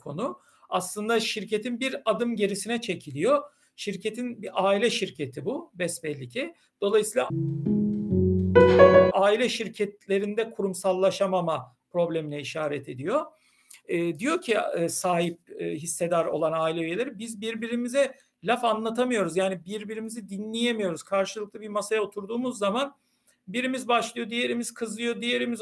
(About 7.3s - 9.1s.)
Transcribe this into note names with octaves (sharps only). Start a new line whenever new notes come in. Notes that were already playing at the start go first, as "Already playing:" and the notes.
Already playing: C#3 E3
G#3
F#2
F#3 B4
C#5
C#5